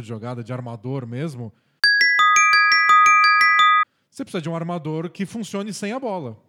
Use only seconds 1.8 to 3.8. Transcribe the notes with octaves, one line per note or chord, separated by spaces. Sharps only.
G#6
B6
D#6
D7
G#6
B6
D#6
D7
G#6
B6
D#6